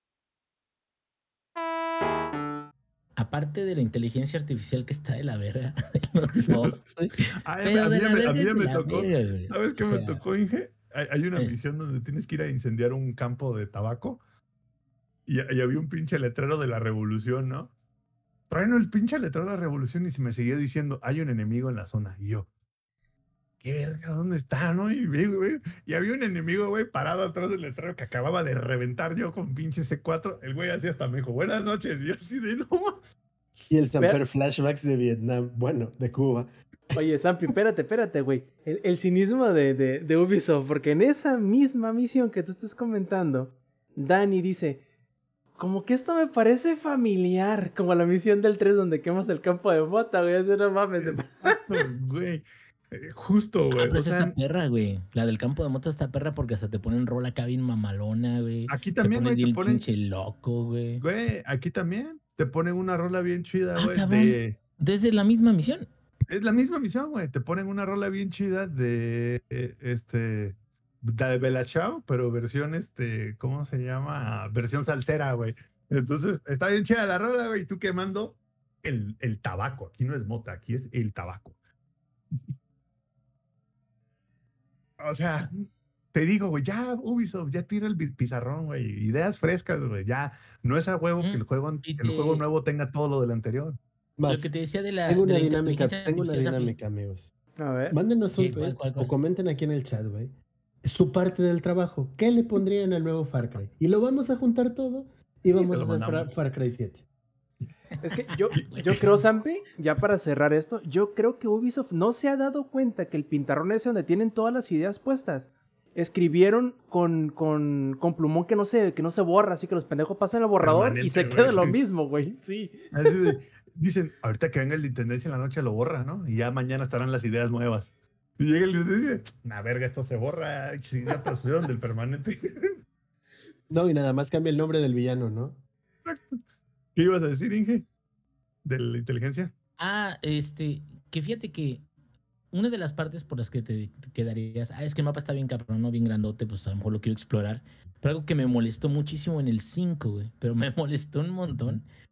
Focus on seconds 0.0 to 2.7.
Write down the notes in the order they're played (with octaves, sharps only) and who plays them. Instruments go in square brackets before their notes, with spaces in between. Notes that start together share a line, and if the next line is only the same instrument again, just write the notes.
[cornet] E4
[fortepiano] D#2 G#4 E5
D3